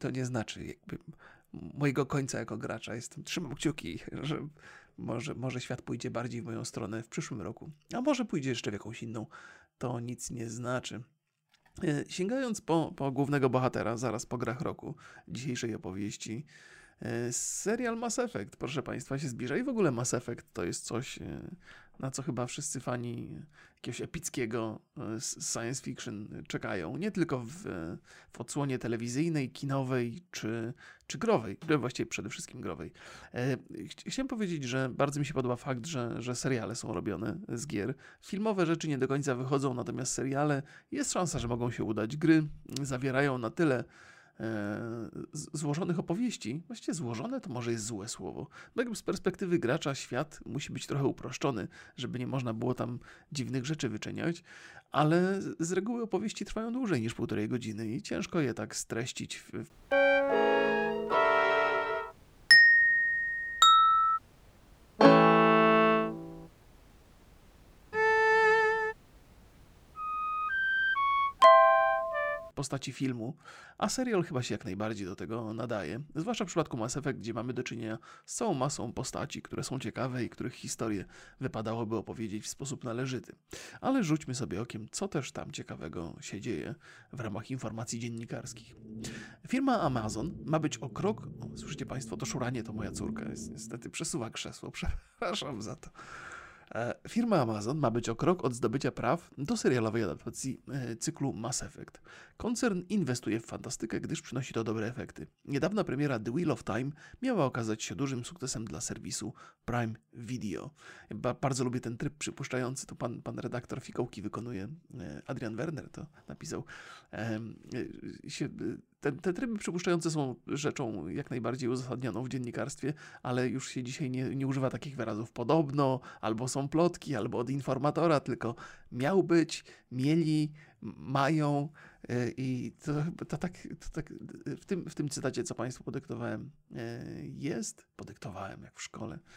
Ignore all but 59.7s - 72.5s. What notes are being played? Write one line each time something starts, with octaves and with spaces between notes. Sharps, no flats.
C#4 C#5 G5
E3 A3 G#4 A#4 E5 G#5 A#5
D3 G4 A4 A#4 E5 B5 C#6 E6
A#6
E6
E3 A3 C#4 G4
A4
D#6
G6
C#6
E5 G5 C6
D5